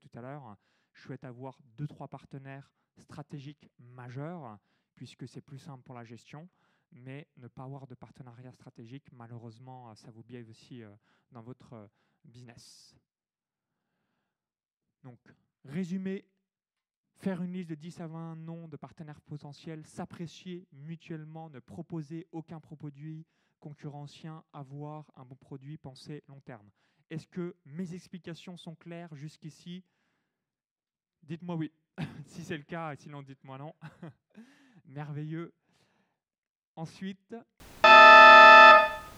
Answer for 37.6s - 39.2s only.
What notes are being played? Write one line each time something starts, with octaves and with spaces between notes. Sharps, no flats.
D#5 E5 A5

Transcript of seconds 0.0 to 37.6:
tout à l'heure. Je souhaite avoir deux, trois partenaires stratégiques majeurs, puisque c'est plus simple pour la gestion. Mais ne pas avoir de partenariat stratégique, malheureusement, ça vous biaise aussi euh, dans votre euh, business. Donc, résumer, faire une liste de 10 à 20 noms de partenaires potentiels, s'apprécier mutuellement, ne proposer aucun produit concurrentien, avoir un bon produit, penser long terme. Est-ce que mes explications sont claires jusqu'ici? Dites-moi oui. si c'est le cas, sinon dites-moi non. Merveilleux. Ensuite,